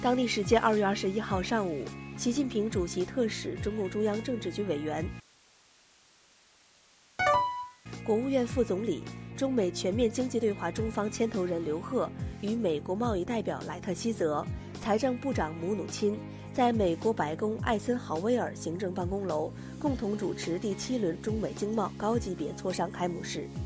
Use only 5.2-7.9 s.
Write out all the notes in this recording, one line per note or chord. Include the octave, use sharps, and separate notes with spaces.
F#5
D5
B5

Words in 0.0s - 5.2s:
当地时间二月二十一号上午，习近平主席特使、中共中央政治局委员、